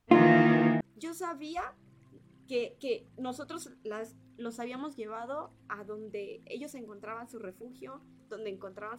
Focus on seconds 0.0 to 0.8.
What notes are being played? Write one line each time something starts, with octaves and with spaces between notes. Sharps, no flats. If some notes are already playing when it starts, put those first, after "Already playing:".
D#3 E3 A#3 F4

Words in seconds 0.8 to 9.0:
yo sabía que, que nosotros las, los habíamos llevado a donde ellos encontraban su refugio, donde encontraban